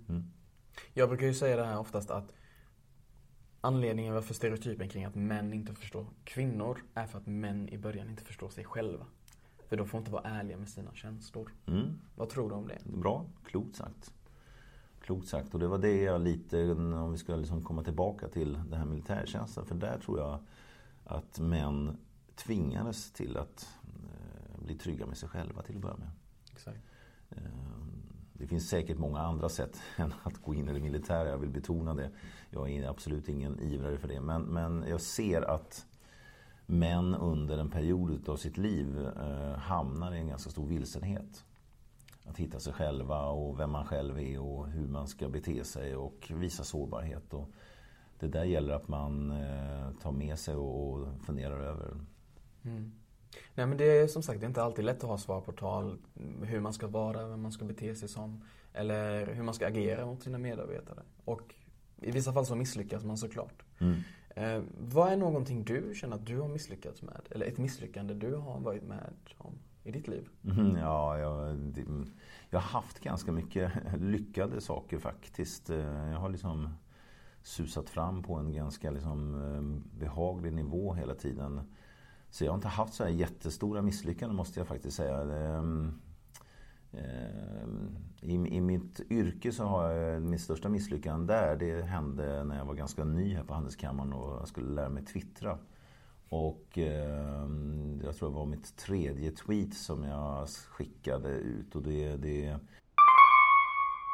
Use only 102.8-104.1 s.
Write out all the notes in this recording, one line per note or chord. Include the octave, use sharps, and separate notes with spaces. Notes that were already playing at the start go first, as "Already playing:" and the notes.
D6
C6
C#6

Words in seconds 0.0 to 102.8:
Mm. Jag brukar ju säga det här oftast att anledningen varför stereotypen kring att män inte förstår kvinnor är för att män i början inte förstår sig själva. För de får inte vara ärliga med sina känslor. Mm. Vad tror du om det? Bra, klokt sagt. Klokt sagt. Och det var det jag lite, om vi ska liksom komma tillbaka till den här militärtjänsten. För där tror jag att män tvingades till att eh, bli trygga med sig själva till att börja med. Exakt. Det finns säkert många andra sätt än att gå in i det militära. Jag vill betona det. Jag är absolut ingen ivrare för det. Men, men jag ser att män under en period av sitt liv eh, hamnar i en ganska stor vilsenhet att hitta sig själva och vem man själv är och hur man ska bete sig och visa sårbarhet. Och det där gäller att man eh, tar med sig och funderar över. Mm. Nej men det är som sagt det är inte alltid lätt att ha svar på tal hur man ska vara, vem man ska bete sig som. Eller hur man ska agera mot sina medarbetare. Och i vissa fall så misslyckas man såklart. Mm. Eh, vad är någonting du känner att du har misslyckats med? Eller ett misslyckande du har varit med om? i ditt liv? Mm, ja, jag, jag har haft ganska mycket lyckade saker faktiskt. Eh, jag har liksom susat fram på en ganska liksom eh, behaglig nivå hela tiden. Så jag har inte haft så här jättestora misslyckanden måste jag faktiskt säga. Ehm, ehm, I, I mitt yrke så har jag mitt största misslyckande där. Det hände när jag var ganska ny här på Handelskammaren och jag skulle lära mig twittra. Och eh, jag tror det var mitt tredje tweet som jag skickade ut. Och det, det